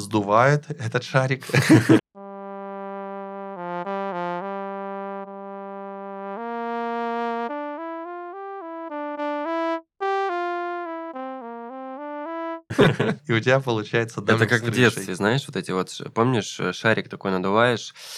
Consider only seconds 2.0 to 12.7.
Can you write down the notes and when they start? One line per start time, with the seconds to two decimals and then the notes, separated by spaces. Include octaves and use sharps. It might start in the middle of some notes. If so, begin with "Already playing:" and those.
2.16 G3
3.56 F3
3.85 G3
4.13 F3
4.41 G3
5.26 G3
6.37 A#3
7.49 D4
7.78 E4
8.05 F4
8.33 G4
8.61 E4
8.90 D4
9.17 D4
9.46 E4
10.01 G4
10.30 F4
10.86 E4
11.14 C4
11.41 A#3
11.70 C4
11.98 D4
12.26 E4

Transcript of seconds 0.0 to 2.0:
сдувает этот шарик,